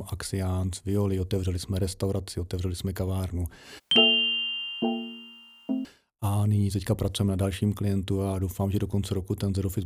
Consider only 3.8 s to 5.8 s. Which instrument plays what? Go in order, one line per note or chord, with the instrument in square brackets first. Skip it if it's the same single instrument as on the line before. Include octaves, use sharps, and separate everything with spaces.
[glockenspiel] G7
[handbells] A#3 F4 A4 E5 G5 [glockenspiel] F7
[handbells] A#3 F4 A4 E5 G5
A3 C4